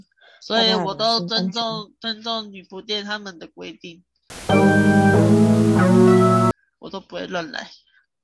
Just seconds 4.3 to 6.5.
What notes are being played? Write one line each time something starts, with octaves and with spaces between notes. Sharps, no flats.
G#2 D#3 G3 G5
A2 E3 G#3
A#2 F#3
E5